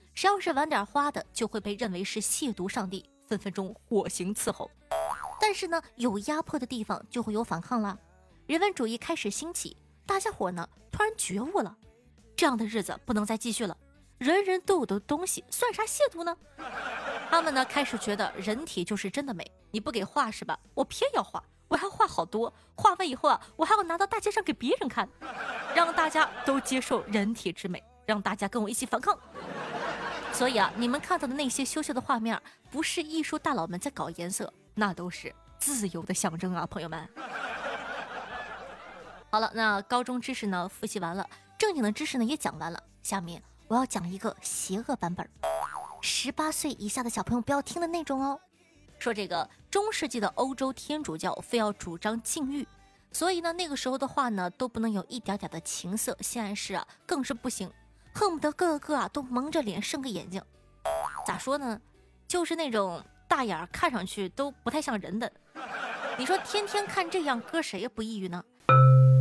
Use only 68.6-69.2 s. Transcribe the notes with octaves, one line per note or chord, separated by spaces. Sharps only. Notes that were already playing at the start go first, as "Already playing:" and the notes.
C3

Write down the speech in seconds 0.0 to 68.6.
谁要是玩点花的，就会被认为是亵渎上帝，分分钟火刑伺候。但是呢，有压迫的地方就会有反抗啦，人文主义开始兴起，大家伙呢突然觉悟了，这样的日子不能再继续了。人人都有的东西算啥亵渎呢？他们呢开始觉得人体就是真的美，你不给画是吧？我偏要画，我还要画好多，画完以后啊，我还要拿到大街上给别人看，让大家都接受人体之美，让大家跟我一起反抗。所以啊，你们看到的那些羞羞的画面，不是艺术大佬们在搞颜色，那都是自由的象征啊，朋友们。好了，那高中知识呢复习完了，正经的知识呢也讲完了，下面。我要讲一个邪恶版本，十八岁以下的小朋友不要听的那种哦。说这个中世纪的欧洲天主教非要主张禁欲，所以呢那个时候的话呢都不能有一点点的情色性暗示啊，更是不行，恨不得个个啊都蒙着脸生个眼睛。咋说呢？就是那种大眼儿看上去都不太像人的。你说天天看这样，搁谁也不抑郁呢？